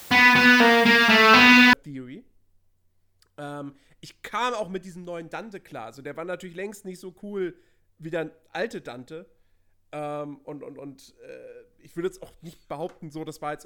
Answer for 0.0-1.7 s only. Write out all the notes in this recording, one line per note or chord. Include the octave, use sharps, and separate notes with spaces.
B3
B3
A#3
A#3
A3
B3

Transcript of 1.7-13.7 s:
Theory. Ähm, ich kam auch mit diesem neuen Dante klar. Also, der war natürlich längst nicht so cool wie der alte Dante. Ähm, und und, und äh, ich würde jetzt auch nicht behaupten, so, das war jetzt